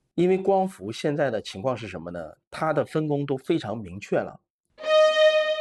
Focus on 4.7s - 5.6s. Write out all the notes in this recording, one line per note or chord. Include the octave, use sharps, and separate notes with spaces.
D#5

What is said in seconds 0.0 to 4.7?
因为光伏现在的情况是什么呢？它的分工都非常明确了。